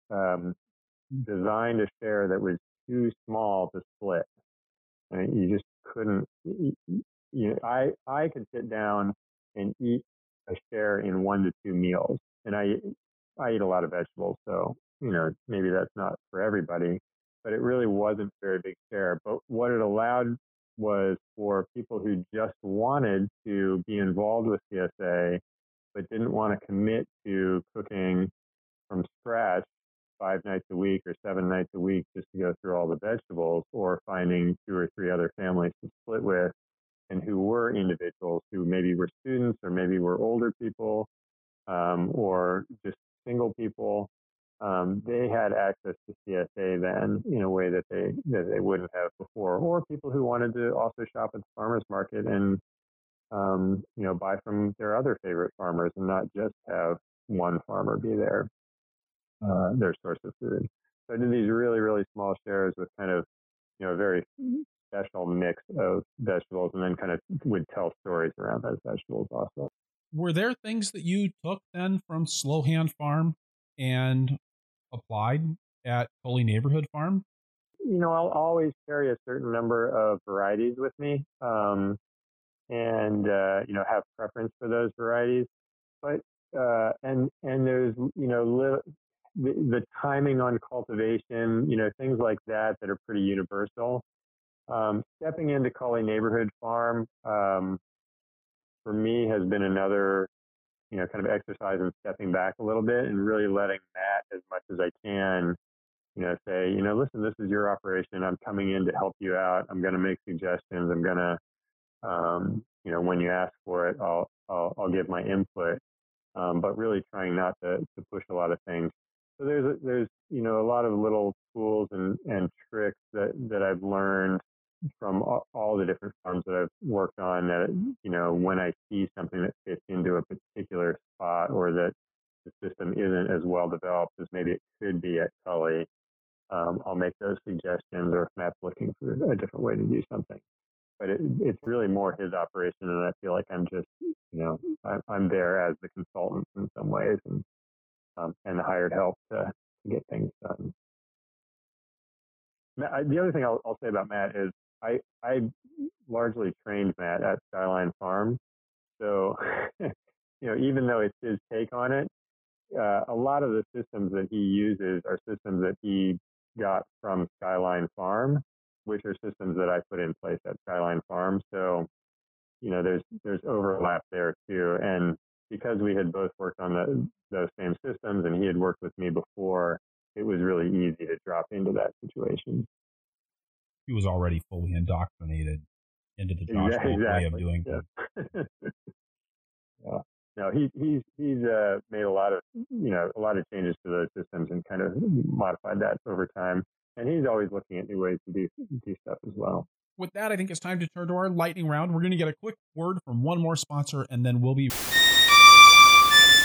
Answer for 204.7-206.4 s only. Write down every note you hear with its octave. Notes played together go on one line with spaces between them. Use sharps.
A#6
D6
A6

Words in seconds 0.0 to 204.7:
um, designed a share that was too small to split. Mean, you just couldn't. You know, I I could sit down and eat a share in one to two meals, and I I eat a lot of vegetables, so you know maybe that's not for everybody, but it really wasn't very big share. But what it allowed was for people who just wanted to be involved with CSA, but didn't want to commit to cooking from scratch five nights a week or seven nights a week just to go through all the vegetables or finding two or three other families to split with and who were individuals who maybe were students or maybe were older people um, or just single people. Um, they had access to CSA then in a way that they that they wouldn't have before, or people who wanted to also shop at the farmers market and um, you know buy from their other favorite farmers and not just have one farmer be there uh, their source of food. So I did these really, really small shares with kind of, you know, very special mix of vegetables and then kind of would tell stories around those vegetables also. Were there things that you took then from Slowhand Farm and applied at Cully Neighborhood Farm? You know, I'll always carry a certain number of varieties with me um, and, uh, you know, have preference for those varieties. But uh, and and there's you know li- the, the timing on cultivation, you know, things like that that are pretty universal. Um, stepping into Cully Neighborhood Farm um, for me has been another, you know, kind of exercise in stepping back a little bit and really letting that as much as I can, you know, say, you know, listen, this is your operation. I'm coming in to help you out. I'm going to make suggestions. I'm going to, um, you know, when you ask for it, I'll I'll, I'll give my input. Um, but really trying not to, to push a lot of things so there's there's you know a lot of little tools and, and tricks that, that I've learned from all, the different farms that I've worked on that you know when I see something that fits into a particular spot or that the system isn't as well developed as maybe it could be at Cully, um, I'll make those suggestions or if Matt's looking for a different way to do something. But it, it's really more his operation, and I feel like I'm just, you know, I'm, I'm there as the consultant in some ways, and um, and hired help to, to, get things done. matt the other thing I'll, I'll, say about Matt is I, I largely trained Matt at Skyline Farm. So, you know, even though it's his take on it, uh, a lot of the systems that he uses are systems that he got from Skyline Farm, which are systems that I put in place at Skyline Farm. So, you know, there's there's overlap there too. And because we had both worked on the, those same systems and he had worked with me before, it was really easy to drop into that situation. He was already fully indoctrinated into the Josh exactly. way of doing things. Yeah. yeah. No, he, he's he's uh, made a lot of you know a lot of changes to those systems and kind of modified that over time. And he's always looking at new ways to do do stuff as well with that, I think it's time to turn to our lightning round. We're going to get a quick word from one more sponsor, and then we'll be